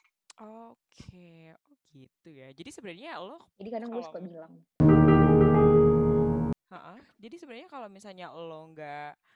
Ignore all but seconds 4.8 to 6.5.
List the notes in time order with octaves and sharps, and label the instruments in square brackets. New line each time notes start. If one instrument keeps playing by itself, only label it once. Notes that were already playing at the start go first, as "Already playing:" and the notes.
Already playing: [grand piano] E1 D#2 D#3
G4
G4
G#4
G4
G#4